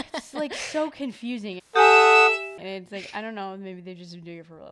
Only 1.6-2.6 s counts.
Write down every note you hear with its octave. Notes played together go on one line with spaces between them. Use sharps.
G4 A4 E5 F#5 G#5 D#6 E6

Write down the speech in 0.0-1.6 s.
It's like so confusing.